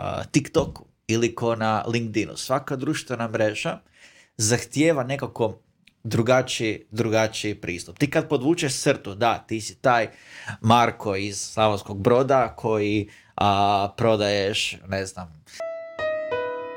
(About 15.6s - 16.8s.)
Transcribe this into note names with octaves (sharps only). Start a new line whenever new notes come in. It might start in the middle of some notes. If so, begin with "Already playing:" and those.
Already playing: E5
D#5
B4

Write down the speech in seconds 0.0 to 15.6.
TikToku, ili ko na LinkedInu. Svaka društvena mreža zahtijeva nekako drugačiji, drugačiji pristup. Ti kad podvučeš crtu, da, ti si taj Marko iz Slavonskog broda koji a, prodaješ, ne znam,